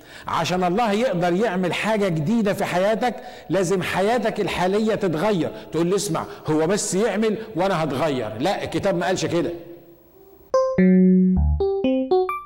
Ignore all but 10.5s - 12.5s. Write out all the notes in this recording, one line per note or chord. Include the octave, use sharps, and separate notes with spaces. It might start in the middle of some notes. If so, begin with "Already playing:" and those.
C5
F#3
D2
G4
C4
F#4
D6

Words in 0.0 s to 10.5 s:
عشان الله يقدر يعمل حاجة جديدة في حياتك لازم حياتك الحالية تتغير. تقول لي اسمع هو بس يعمل وأنا هتغير. لا الكتاب ما قالش كده.